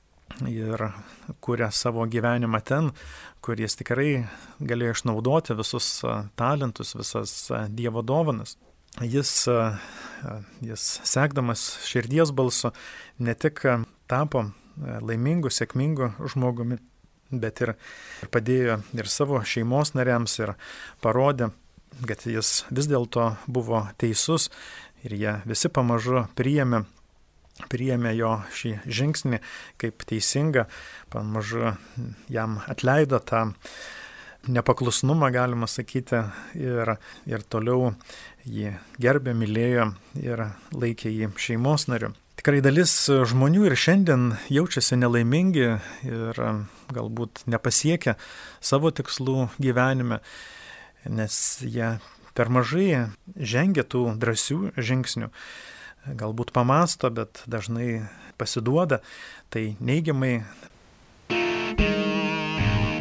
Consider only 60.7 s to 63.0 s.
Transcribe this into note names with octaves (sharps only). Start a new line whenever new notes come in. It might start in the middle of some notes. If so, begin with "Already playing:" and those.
A3 D#4 F4
D#3 G3 G#3 E4
D#1 D#2 G#2 D#3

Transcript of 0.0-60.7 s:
ir kuria savo gyvenimą ten, kur jis tikrai galėjo išnaudoti visus e, talentus, visas e, Dievo dovanas. Jis, jis sekdamas širdies balsu ne tik tapo laimingu, sėkmingu žmogumi, bet ir padėjo ir savo šeimos nariams ir parodė, kad jis vis dėlto buvo teisus ir jie visi pamažu priėmė, priėmė jo šį žingsnį kaip teisingą, pamažu jam atleido tą nepaklusnumą, galima sakyti, ir, ir toliau jį gerbė, mylėjo ir laikė jį šeimos nariu. Tikrai dalis žmonių ir šiandien jaučiasi nelaimingi ir galbūt nepasiekia savo tikslų gyvenime, nes jie per mažai žengia tų drąsių žingsnių. Galbūt pamasto, bet dažnai pasiduoda tai neigiamai